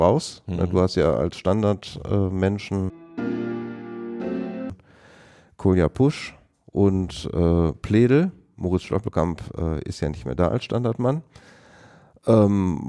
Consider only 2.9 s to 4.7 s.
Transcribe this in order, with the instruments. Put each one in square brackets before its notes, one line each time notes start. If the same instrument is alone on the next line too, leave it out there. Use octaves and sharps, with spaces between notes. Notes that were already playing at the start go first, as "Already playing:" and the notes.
Already playing: [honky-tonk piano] E3
A#2 G3 A#3 D4 F4
F#3 A3 C4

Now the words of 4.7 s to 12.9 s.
äh, Kolja Pusch und äh, Pledel. Moritz Stoppelkamp äh, ist ja nicht mehr da als Standardmann. Ähm,